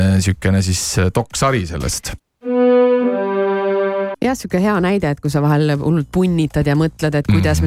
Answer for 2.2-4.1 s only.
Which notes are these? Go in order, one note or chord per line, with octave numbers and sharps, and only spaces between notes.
B3
G3